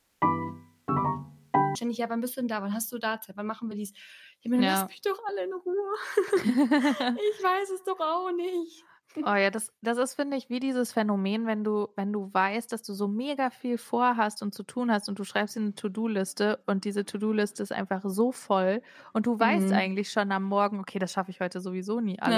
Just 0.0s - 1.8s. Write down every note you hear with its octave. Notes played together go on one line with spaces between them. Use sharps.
G2 E3 B3 B5 D6
F#1 E2 D3 G3 C#6 E6
B5 D6
A#5 C#6
D3 G3 G5 B5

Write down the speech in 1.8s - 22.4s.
Ständig, ja, wann bist du denn da? Wann hast du da Zeit? Wann machen wir dies? Ich meine, ja. lass mich doch alle in Ruhe. ich weiß es doch auch nicht. Oh ja, das, das ist, finde ich, wie dieses Phänomen, wenn du, wenn du weißt, dass du so mega viel vorhast und zu tun hast und du schreibst in eine To-Do-Liste und diese To-Do-Liste ist einfach so voll und du weißt mhm. eigentlich schon am Morgen, okay, das schaffe ich heute sowieso nie alles.